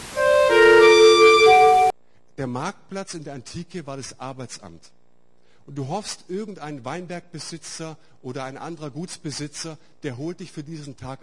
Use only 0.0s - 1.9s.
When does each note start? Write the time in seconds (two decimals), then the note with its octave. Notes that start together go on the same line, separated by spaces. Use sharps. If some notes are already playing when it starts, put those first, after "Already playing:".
0.16 C5 D5
0.49 F4 A4 A#4
0.81 D6
1.45 G4 F#5